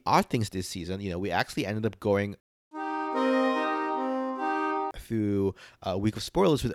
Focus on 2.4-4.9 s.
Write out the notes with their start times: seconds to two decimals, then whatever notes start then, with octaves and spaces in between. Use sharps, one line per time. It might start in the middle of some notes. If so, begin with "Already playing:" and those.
2.74 D#4 G4
3.14 C4 A#4 D#5
3.55 D#4 G4
3.96 C4
4.37 D#4 G4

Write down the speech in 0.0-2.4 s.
odd things this season, you know, we actually ended up going